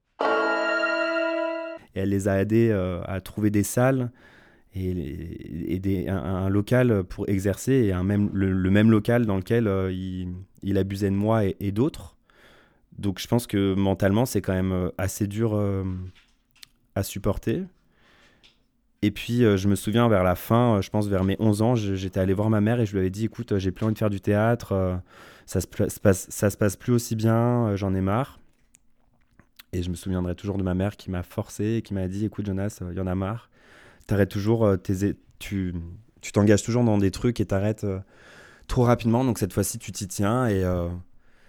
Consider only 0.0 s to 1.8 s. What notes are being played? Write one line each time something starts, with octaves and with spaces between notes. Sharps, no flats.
A3 C#4 E4 D5 D#5 F6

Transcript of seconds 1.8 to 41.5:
et elle les a aidés à trouver des salles et, un, local pour exercer et un même, le, même local dans lequel euh, il, abusait de moi et, d'autres. Donc je pense que mentalement c'est quand même euh, assez dur euh, à supporter. Et puis je me souviens vers la fin, je pense vers mes 11 ans, j'étais allé voir ma mère et je lui avais dit écoute, j'ai plus envie de faire du théâtre, ça, se, passe, ça se passe plus aussi bien, j'en ai marre. Et je me souviendrai toujours de ma mère qui m'a forcé et qui m'a dit écoute Jonas, il y en a marre t'arrêtes toujours euh, tes, tu tu t'engages toujours dans des trucs et t'arrêtes euh, trop rapidement. Donc cette fois-ci, tu t'y tiens et, euh,